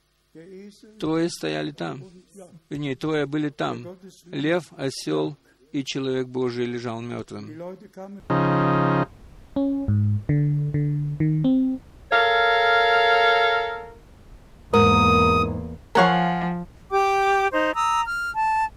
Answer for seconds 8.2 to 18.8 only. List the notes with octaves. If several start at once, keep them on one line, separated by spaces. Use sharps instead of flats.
C#3 F3 D#4
C#4
G#2
D3
D3
D#3
C4
A4 A#4 C#5 F5
E2 G#2 A#3 A#4 D#6
F3 A#4 C#5 F5 F#5 G#5
G4 G5 D6
D#4 C5
A#5 D#6 E6
F6
A5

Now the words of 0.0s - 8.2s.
трое стояли там. Вернее, трое были там. Лев, осел и человек Божий лежал мертвым.